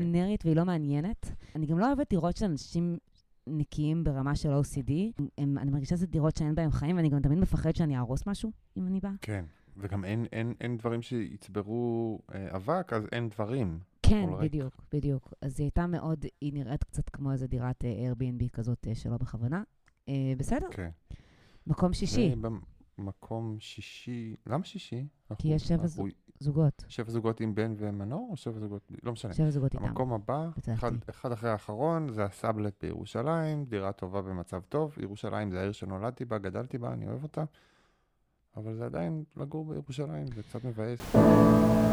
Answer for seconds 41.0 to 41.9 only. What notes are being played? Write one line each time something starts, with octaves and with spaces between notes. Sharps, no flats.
A#1 A2 E3 A3 D4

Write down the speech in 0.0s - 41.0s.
גנרית והיא לא מעניינת. אני גם לא אוהבת דירות של אנשים נקיים ברמה של OCD. הם, אני מרגישה שזה דירות שאין בהן חיים, ואני גם תמיד מפחדת שאני אהרוס משהו, אם אני באה. כן, וגם אין, אין, אין דברים שיצברו אה, אבק, אז אין דברים. כן. בדיוק, בדיוק. אז היא הייתה מאוד, היא נראית קצת כמו איזה דירת אה, Airbnb כזאת אה, שלא בכוונה. אה, בסדר, כן. מקום שישי, במקום שישי, למה שישי? כי יש שבע אנחנו- זוגות. שבע זוגות עם בן ומנור, או שבע זוגות, לא משנה. שבע זוגות איתם. המקום הבא. אחד, אחד אחרי האחרון, זה הסאבלט בירושלים, דירה טובה במצב טוב. ירושלים זה העיר שנולדתי בה, גדלתי בה, אני אוהב אותה. אבל זה עדיין לגור בירושלים, זה קצת מבאס.